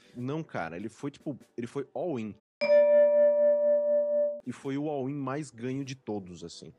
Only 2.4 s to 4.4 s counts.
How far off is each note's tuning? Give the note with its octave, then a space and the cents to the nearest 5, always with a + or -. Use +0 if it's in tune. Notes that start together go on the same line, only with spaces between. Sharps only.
A#3 +35 D5 +0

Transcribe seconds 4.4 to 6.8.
E foi o all-in mais ganho de todos, assim.